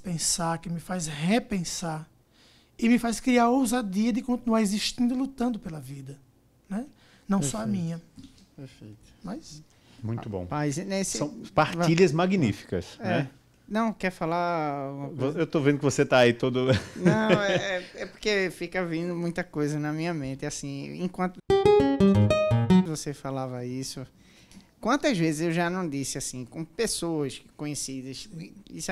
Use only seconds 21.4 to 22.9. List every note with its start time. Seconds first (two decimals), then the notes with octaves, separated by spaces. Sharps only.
21.50 G4
21.65 G#4
21.80 C#4
22.00 G3
22.15 G#2
22.30 D#5
22.51 A#2
22.70 F#3